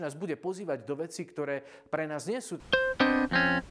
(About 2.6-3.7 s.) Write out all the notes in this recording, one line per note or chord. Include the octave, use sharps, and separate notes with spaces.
C5
B3 C4 D4 C5 D#5
F2 C4 C#4